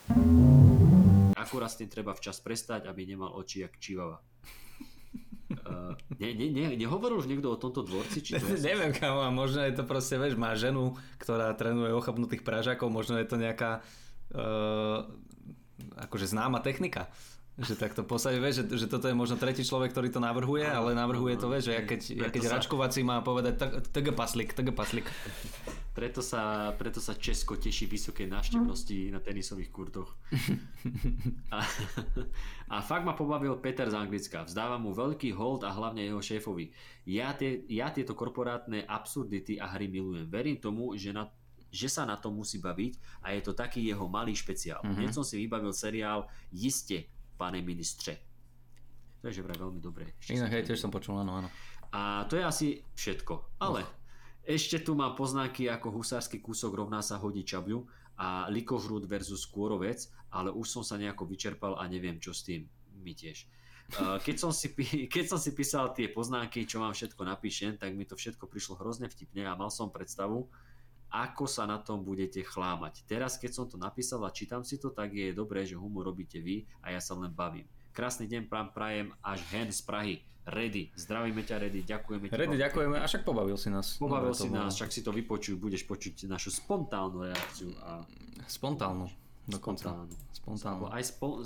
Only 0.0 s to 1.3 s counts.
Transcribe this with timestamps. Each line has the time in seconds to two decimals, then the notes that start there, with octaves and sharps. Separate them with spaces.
0.10 A#3
0.16 E2 B3
0.38 C#3
0.60 G2
0.68 D3
0.80 D3 E3
0.92 F#3
1.04 G2 G3